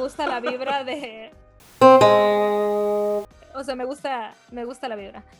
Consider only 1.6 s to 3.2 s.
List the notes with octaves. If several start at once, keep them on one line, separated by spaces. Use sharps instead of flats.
C4
G#3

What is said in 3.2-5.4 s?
o sea, me gusta, me gusta la vibra.